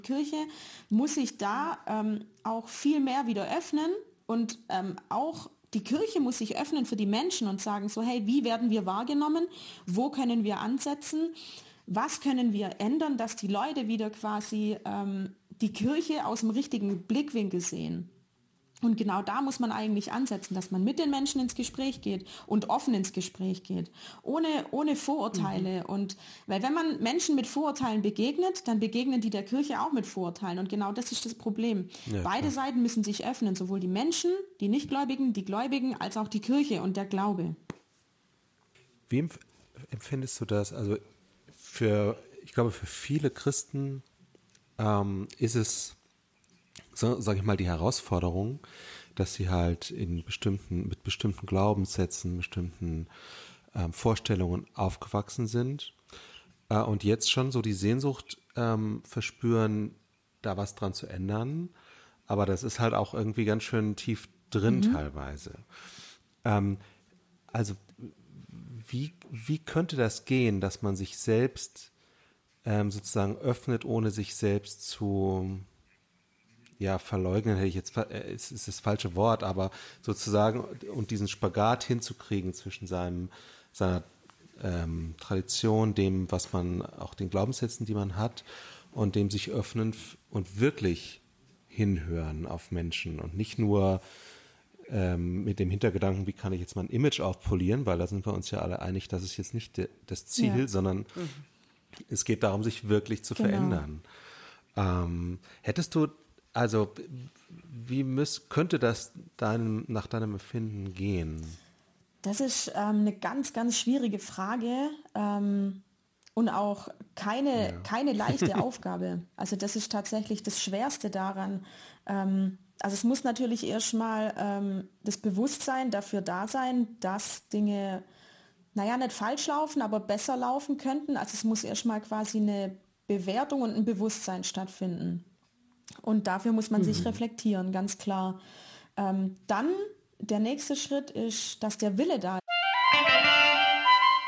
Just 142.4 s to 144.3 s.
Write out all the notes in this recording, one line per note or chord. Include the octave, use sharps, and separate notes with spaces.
F5
G5
B5
C6
D4
C4 E5
F5
D4
G5
B5
C6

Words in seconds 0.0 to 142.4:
Kirche muss sich da ähm, auch viel mehr wieder öffnen und ähm, auch die Kirche muss sich öffnen für die Menschen und sagen so, hey, wie werden wir wahrgenommen? Wo können wir ansetzen? Was können wir ändern, dass die Leute wieder quasi ähm, die Kirche aus dem richtigen Blickwinkel sehen? Und genau da muss man eigentlich ansetzen, dass man mit den Menschen ins Gespräch geht und offen ins Gespräch geht, ohne, ohne Vorurteile. Mhm. Und weil wenn man Menschen mit Vorurteilen begegnet, dann begegnen die der Kirche auch mit Vorurteilen. Und genau das ist das Problem. Ja, Beide klar. Seiten müssen sich öffnen, sowohl die Menschen, die Nichtgläubigen, die Gläubigen, als auch die Kirche und der Glaube. Wie empfindest du das? Also für, ich glaube, für viele Christen ähm, ist es so, sage ich mal, die Herausforderung, dass sie halt in bestimmten, mit bestimmten Glaubenssätzen, bestimmten ähm, Vorstellungen aufgewachsen sind äh, und jetzt schon so die Sehnsucht ähm, verspüren, da was dran zu ändern. Aber das ist halt auch irgendwie ganz schön tief drin mhm. teilweise. Ähm, also wie, wie könnte das gehen, dass man sich selbst ähm, sozusagen öffnet, ohne sich selbst zu ja, verleugnen hätte ich jetzt, äh, ist, ist das falsche Wort, aber sozusagen und diesen Spagat hinzukriegen zwischen seinem, seiner ähm, Tradition, dem, was man, auch den Glaubenssätzen, die man hat, und dem sich öffnen und wirklich hinhören auf Menschen und nicht nur ähm, mit dem Hintergedanken, wie kann ich jetzt mein Image aufpolieren, weil da sind wir uns ja alle einig, das ist jetzt nicht de, das Ziel, ja. sondern mhm. es geht darum, sich wirklich zu genau. verändern. Ähm, hättest du also, wie müß, könnte das deinem, nach deinem Empfinden gehen? Das ist ähm, eine ganz, ganz schwierige Frage ähm, und auch keine, ja. keine leichte Aufgabe. Also das ist tatsächlich das Schwerste daran. Ähm, also es muss natürlich erstmal ähm, das Bewusstsein dafür da sein, dass Dinge, naja, nicht falsch laufen, aber besser laufen könnten. Also es muss erstmal quasi eine Bewertung und ein Bewusstsein stattfinden. Und dafür muss man mhm. sich reflektieren, ganz klar. Ähm, dann der nächste Schritt ist, dass der Wille da